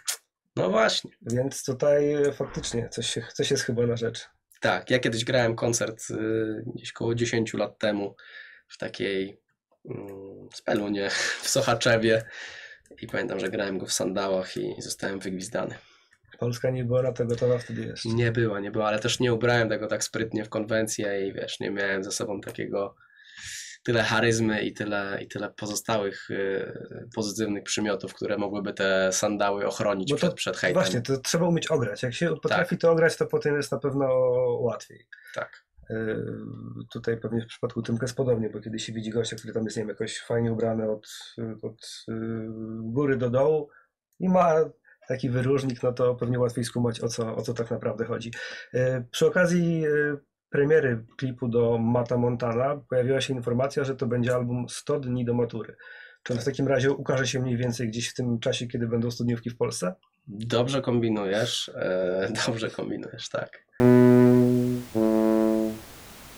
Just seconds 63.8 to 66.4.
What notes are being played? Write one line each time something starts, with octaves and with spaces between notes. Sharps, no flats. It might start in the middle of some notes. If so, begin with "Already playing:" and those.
Already playing: B2
A2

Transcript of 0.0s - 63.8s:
No właśnie. Więc tutaj faktycznie coś, coś jest chyba na rzecz. Tak, ja kiedyś grałem koncert gdzieś koło 10 lat temu w takiej mm, spelunie w Sochaczewie i pamiętam, że grałem go w sandałach i zostałem wygwizdany. Polska nie była na to gotowa wtedy jeszcze. Nie była, nie była, ale też nie ubrałem tego tak sprytnie w konwencję i wiesz, nie miałem ze sobą takiego tyle charyzmy i tyle, i tyle pozostałych y, pozytywnych przymiotów, które mogłyby te sandały ochronić to- przed, przed hejtem. Właśnie, to trzeba umieć ograć. Jak się potrafi to ograć, to potem jest na pewno łatwiej. Tak. Yy, Tutaj pewnie w przypadku Tymka jest podobnie, bo kiedy się widzi gościa, który tam jest, nie wiem, jakoś fajnie ubrany od, od yy, góry do dołu i ma taki wyróżnik, no to pewnie łatwiej skumać, o co, o co tak naprawdę chodzi. Yy, Przy okazji yy, premiery klipu do Mata Montana pojawiła się informacja, że to będzie album 100 dni do matury. Czy on w takim razie ukaże się mniej więcej gdzieś w tym czasie, kiedy będą studniówki w Polsce? Dobrze kombinujesz, e, dobrze kombinujesz, tak.